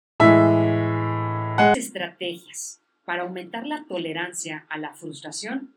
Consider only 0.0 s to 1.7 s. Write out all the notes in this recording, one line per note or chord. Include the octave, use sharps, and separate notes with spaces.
A2 E3 G#3 E5
G#3 F#5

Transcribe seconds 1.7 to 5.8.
estrategias para aumentar la tolerancia a la frustración